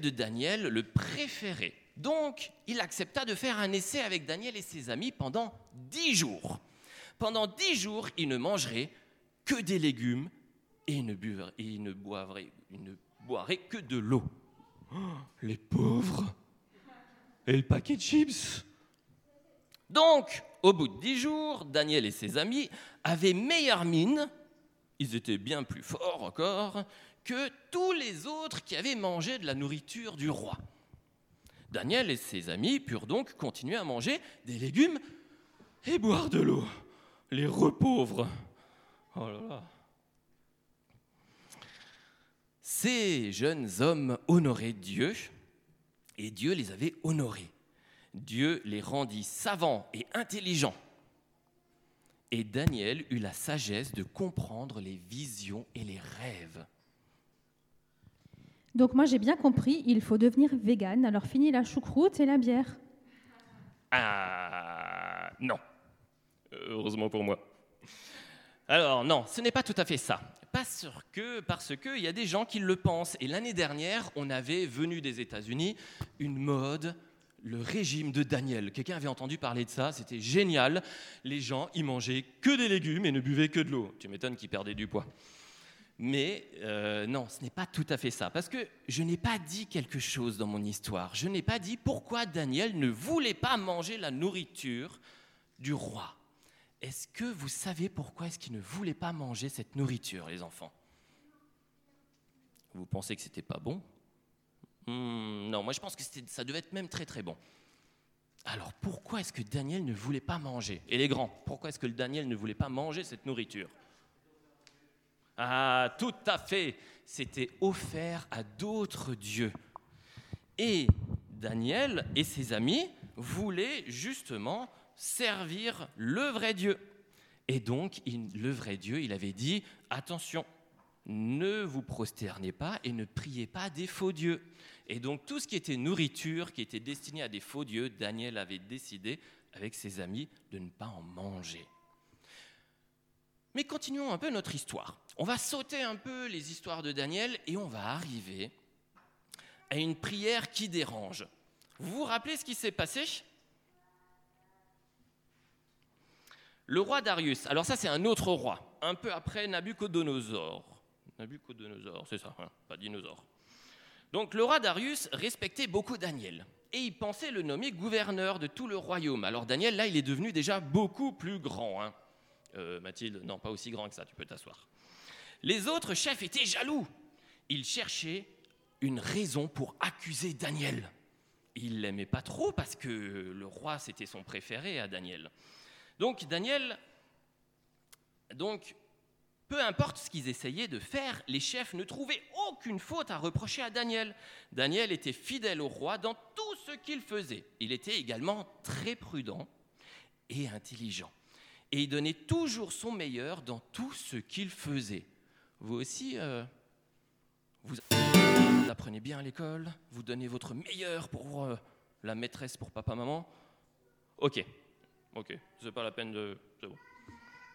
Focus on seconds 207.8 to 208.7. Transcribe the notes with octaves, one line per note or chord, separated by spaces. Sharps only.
D3 D4
G3 B3
B2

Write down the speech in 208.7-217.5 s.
apprenez bien à l'école, vous donnez votre meilleur pour euh, la maîtresse, pour papa-maman. Ok, ok, c'est pas la peine de...